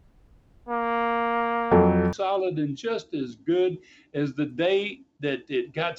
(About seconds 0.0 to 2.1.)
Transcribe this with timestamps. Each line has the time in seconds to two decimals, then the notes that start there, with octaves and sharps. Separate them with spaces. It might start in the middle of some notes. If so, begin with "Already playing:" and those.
0.69 A#3
1.71 F2 F#3 A4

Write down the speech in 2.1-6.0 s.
solid and just as good as the day that it got